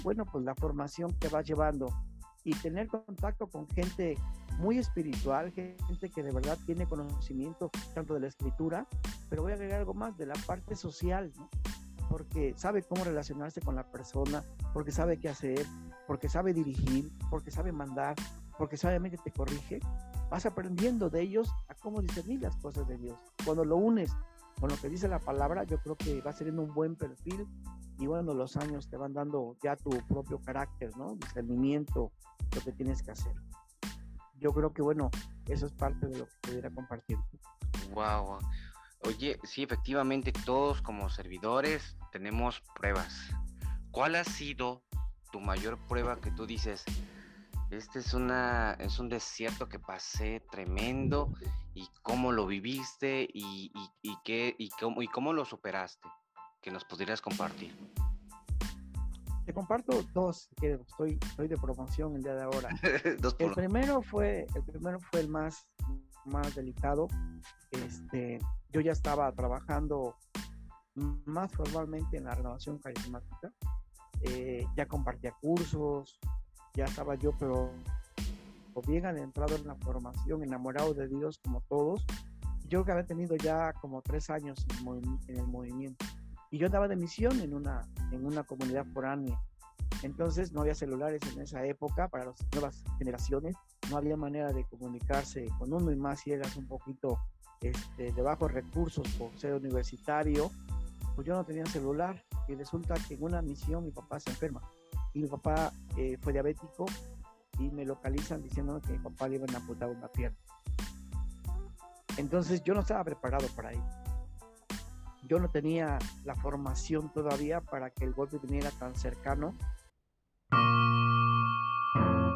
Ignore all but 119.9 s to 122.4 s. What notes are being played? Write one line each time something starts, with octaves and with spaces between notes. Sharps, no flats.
A#2 C#6 D6 F6
F2 A2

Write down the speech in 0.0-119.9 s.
Bueno, pues la formación que vas llevando y tener contacto con gente muy espiritual, gente que de verdad tiene conocimiento tanto de la escritura, pero voy a agregar algo más de la parte social, porque sabe cómo relacionarse con la persona, porque sabe qué hacer, porque sabe dirigir, porque sabe mandar, porque sabiamente te corrige, vas aprendiendo de ellos a cómo discernir las cosas de Dios. Cuando lo unes con lo que dice la palabra, yo creo que va ser un buen perfil y bueno, los años te van dando ya tu propio carácter, ¿no? Discernimiento, lo que tienes que hacer. Yo creo que bueno, eso es parte de lo que pudiera compartir. Wow. Oye, sí, efectivamente, todos como servidores tenemos pruebas. ¿Cuál ha sido tu mayor prueba que tú dices? Este es una es un desierto que pasé tremendo y cómo lo viviste y, y, qué, y, cómo, y cómo lo superaste. Que nos podrías compartir. Te comparto dos, estoy, estoy de promoción el día de ahora. el primero fue, el primero fue el más, más delicado. Este, yo ya estaba trabajando más formalmente en la renovación carismática. Eh, ya compartía cursos, ya estaba yo, pero bien adentrado en la formación, enamorado de Dios como todos. Yo que había tenido ya como tres años en, el movimiento. Y yo andaba de misión en una, en una comunidad foránea. Entonces no había celulares en esa época para las nuevas generaciones. No había manera de comunicarse con uno y más si eras un poquito este, de bajos recursos por ser universitario, pues yo no tenía celular y resulta que en una misión mi papá se enferma y mi papá eh, fue diabético y me localizan diciendo que mi papá le iban a amputar una pierna. Entonces yo no estaba preparado para ello. Yo no tenía la formación todavía para que el golpe viniera tan cercano